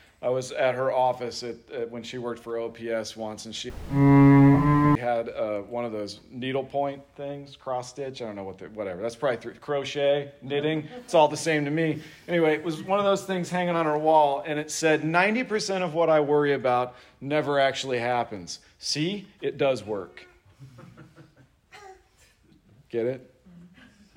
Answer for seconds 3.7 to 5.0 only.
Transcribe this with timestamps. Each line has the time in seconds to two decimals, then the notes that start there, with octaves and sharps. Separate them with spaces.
3.93 C#3
4.58 D3